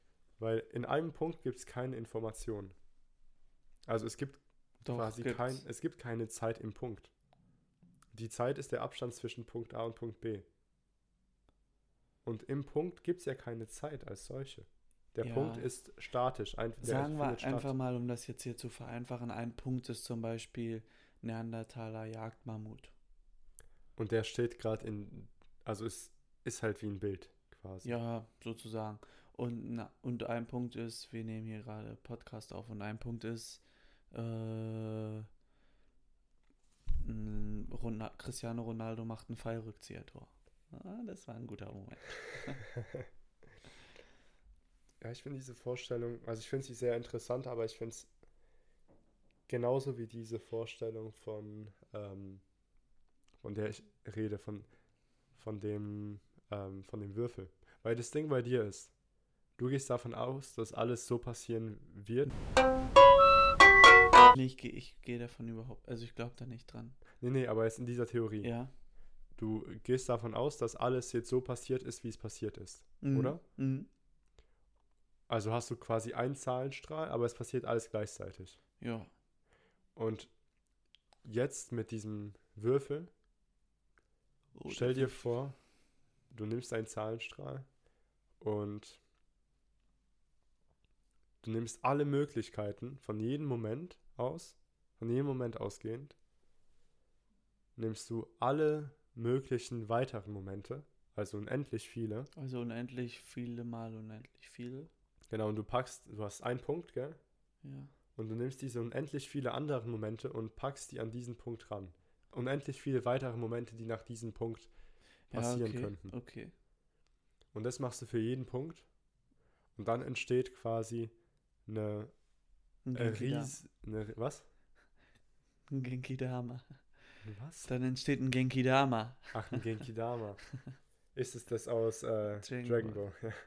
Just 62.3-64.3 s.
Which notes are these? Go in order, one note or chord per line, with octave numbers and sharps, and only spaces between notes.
C4
C#5 B5
E6
G4 C#6 B6
F#4 A#4 C#6
B2 A#3 B3 B5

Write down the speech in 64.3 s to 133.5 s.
Nee, ich gehe ich geh davon überhaupt, also ich glaube da nicht dran. Nee, nee, aber jetzt in dieser Theorie. Ja. Du gehst davon aus, dass alles jetzt so passiert ist, wie es passiert ist, Mhm. oder? Mhm. Also hast du quasi einen Zahlenstrahl, aber es passiert alles gleichzeitig. Ja. Und jetzt mit diesem Würfel, Oh, stell dir vor, du nimmst einen Zahlenstrahl und du nimmst alle Möglichkeiten von jedem Moment aus, von jedem Moment ausgehend, nimmst du alle möglichen weiteren Momente, also unendlich viele, Also unendlich viele mal unendlich viele. genau, und du packst, du hast einen Punkt, gell? Ja. Und du nimmst diese unendlich viele anderen Momente und packst die an diesen Punkt ran. Unendlich viele weitere Momente, die nach diesem Punkt passieren ja, okay, könnten. Okay. Und das machst du für jeden Punkt. Und dann entsteht quasi eine, Ein äh, Ries, eine was? ein Genki Dama. Was? Dann entsteht ein Genki Dama. Ach, ein Genki Dama. Ist es das aus äh, Dragon Dragon, Ball?